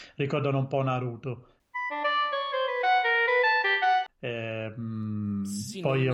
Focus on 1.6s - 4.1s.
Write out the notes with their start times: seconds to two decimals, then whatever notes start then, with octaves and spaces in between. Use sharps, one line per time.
1.75 B5
1.91 D4
2.04 D5
2.33 C#5
2.53 C5
2.68 B4
2.83 F#5
3.05 A#4
3.28 B4
3.44 A5
3.64 G4
3.82 F#5